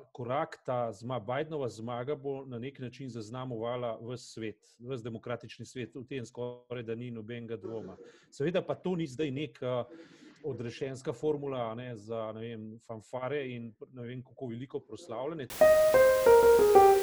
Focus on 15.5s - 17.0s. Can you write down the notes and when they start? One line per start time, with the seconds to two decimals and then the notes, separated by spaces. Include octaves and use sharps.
15.61 D#5
15.94 C5
16.26 A#4
16.43 A#4
16.59 G#4
16.75 G4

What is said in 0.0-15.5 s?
korak, ta zma, Bidenova zmaga, bo na nek način zaznamovala v svet, v demokratični svet, v tem skoraj da ni nobenega dvoma. Seveda pa to ni zdaj neka odrešenska formula ne, za ne vem, fanfare in ne vem, kako veliko proslavljanje.